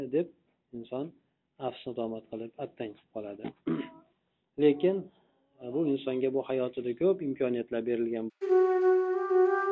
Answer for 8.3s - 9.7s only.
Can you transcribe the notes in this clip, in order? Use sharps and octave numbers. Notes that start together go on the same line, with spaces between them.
G4
F#4
F#4
G4
F#4
G4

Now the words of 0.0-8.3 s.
deb inson afsudomat qilib attang qilib qoladi. Lekin e, bu insonga bu hayotida ko'p imkoniyatlar berilgan